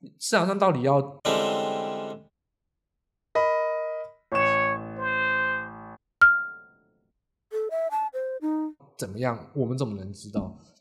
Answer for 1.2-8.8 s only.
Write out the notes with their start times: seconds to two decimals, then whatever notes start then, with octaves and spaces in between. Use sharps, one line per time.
1.25 D3 E3 G3 G#3 C4 C#4
3.35 A#4 D#5 B5
4.32 A1 C#5 E7
4.98 C5
6.22 F6
7.52 A4
7.71 E5
7.91 A5
8.14 C5
8.41 D#4